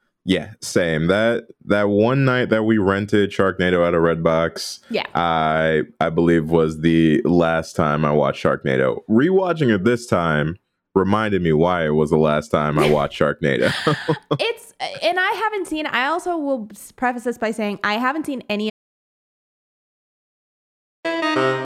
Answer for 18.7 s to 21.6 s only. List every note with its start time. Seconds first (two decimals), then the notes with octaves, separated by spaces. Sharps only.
21.05 E4
21.22 D#4
21.36 C3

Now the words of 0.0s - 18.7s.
Yeah, same. That that one night that we rented Sharknado at a Redbox, Yeah. I I believe was the last time I watched Sharknado. Rewatching it this time reminded me why it was the last time I watched Sharknado. It's and I haven't seen I also will preface this by saying I haven't seen any